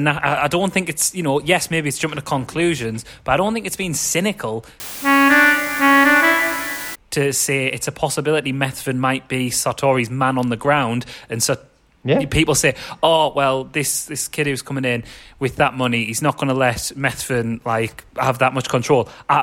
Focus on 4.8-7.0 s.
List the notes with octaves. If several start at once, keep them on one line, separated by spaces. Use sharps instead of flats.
C#4
D4
C#4
D4
E4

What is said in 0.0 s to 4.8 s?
na- I don't think it's you know. Yes, maybe it's jumping to conclusions, but I don't think it's being cynical